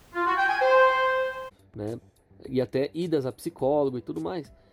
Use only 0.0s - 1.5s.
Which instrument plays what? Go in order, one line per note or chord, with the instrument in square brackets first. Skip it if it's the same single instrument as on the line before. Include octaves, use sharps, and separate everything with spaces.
[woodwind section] F4
F#4
G5
G#5
C5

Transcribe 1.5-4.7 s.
né? E até idas a psicólogo e tudo mais.